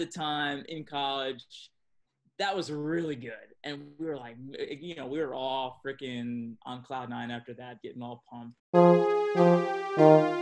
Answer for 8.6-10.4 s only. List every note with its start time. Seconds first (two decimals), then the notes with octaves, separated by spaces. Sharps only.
8.74 F3 G#4
9.36 F3 G4
9.98 D#3 F4